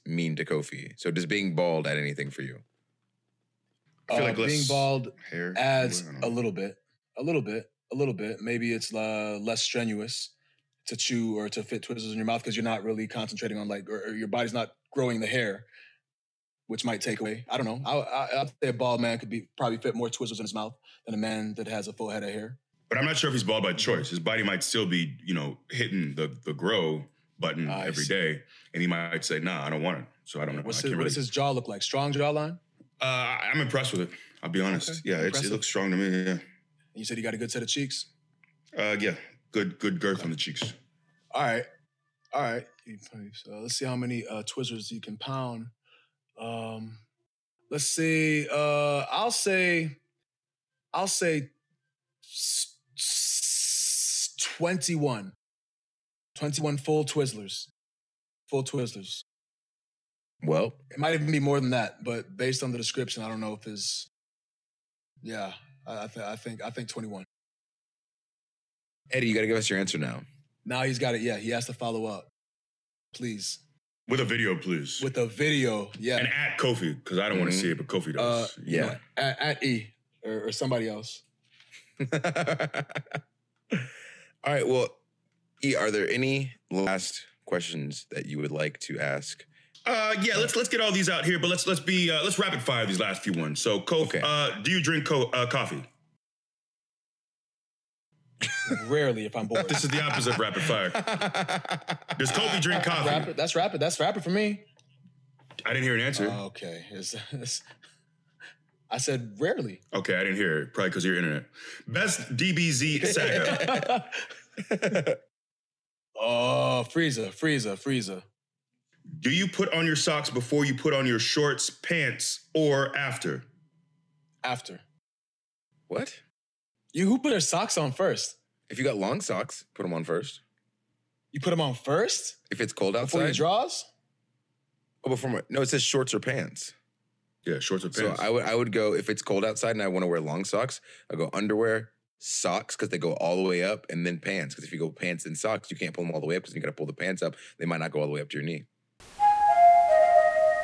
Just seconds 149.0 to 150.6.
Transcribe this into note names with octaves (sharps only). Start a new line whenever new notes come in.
G#5
F5
D#5
F5
D#5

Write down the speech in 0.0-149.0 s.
mean to Kofi. So does being bald add anything for you? I feel Uh, like being bald hair adds a little bit, a little bit, a little bit. Maybe it's uh, less strenuous to chew or to fit twizzles in your mouth because you're not really concentrating on like, or, or your body's not growing the hair, which might take away. I don't know. I, I, I'd say a bald man could be probably fit more Twizzlers in his mouth than a man that has a full head of hair. But I'm not sure if he's bald by choice. His body might still be, you know, hitting the the grow button I every see. day, and he might say, "Nah, I don't want it." So I don't know. What's his, what really. does his jaw look like? Strong jawline? uh, I'm impressed with it. I'll be honest. Okay. Yeah, it's, it looks strong to me. Yeah, And you said he got a good set of cheeks. uh, yeah, good good girth on the cheeks. All right. All right. So let's see how many uh, Twizzlers you can pound. Um, let's see. Uh, I'll say, I'll say s- s- 21. 21 full Twizzlers. Full Twizzlers. Well, It might even be more than that, but based on the description, I don't know if it's, yeah, I, I, th- I think, I think 21. Eddie, you got to give us your answer now. Now he's got it. Yeah, he has to follow up. Please. With a video, please. With a video. Yeah. and at Kofi because I don't want to Mhm. see it, but Kofi Uh, does. You know yeah. at, at E or, or somebody else. All right. Well, E, are there any last questions that you would like to ask? Uh, Uh, yeah, let's let's get all these out here, but let's let's be uh, let's rapid fire these last few ones. So, Kof, Okay. uh, do you drink co- uh, coffee? Rarely, if I'm bored. This is the opposite of rapid fire. Does Kofi drink coffee? rapid. That's rapid. That's rapid for me. I didn't hear an answer. Okay. It's- it's- I said rarely. okay, I didn't hear it. Probably because of your internet. Best DBZ saga. Oh, Frieza, Frieza, Frieza. do you put on your socks before you put on your shorts, pants, or after? After. What? You who put their socks on first? If you got long socks, put them on first. You put them on first If it's cold outside. before your outside, draws? oh, before my, no, it says shorts or pants. Yeah, shorts or pants. So. I would I would go if it's cold outside and I want to wear long socks. I go underwear, socks because they go all the way up, and then pants because if you go pants and socks, you can't pull them all the way up because you got to pull the pants up. They might not go all the way up to your knee.